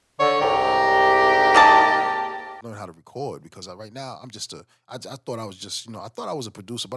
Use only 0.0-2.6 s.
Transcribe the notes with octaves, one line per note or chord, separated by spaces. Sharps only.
D3 C#5
C2 G#2 G4 A#5
A#3 D#5 A5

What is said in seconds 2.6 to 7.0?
learn how to record because I, right now I'm just a. I, I thought I was just you know I thought I was a producer, but